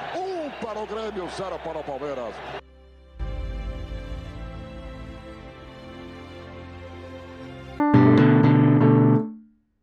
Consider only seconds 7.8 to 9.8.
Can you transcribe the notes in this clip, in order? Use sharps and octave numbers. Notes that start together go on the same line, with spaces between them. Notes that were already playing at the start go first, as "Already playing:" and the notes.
Already playing: D4
G2 B2
A3
B2 D3
B2 D3 D4
B2 D3 A3